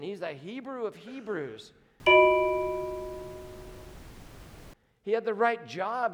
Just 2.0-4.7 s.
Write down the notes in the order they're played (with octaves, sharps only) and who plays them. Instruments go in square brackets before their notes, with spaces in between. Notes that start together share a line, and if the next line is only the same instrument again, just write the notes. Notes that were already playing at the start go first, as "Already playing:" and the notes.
[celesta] F4 F#4 D#5 B5 D7 F#7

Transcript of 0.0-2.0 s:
He's a Hebrew of Hebrews.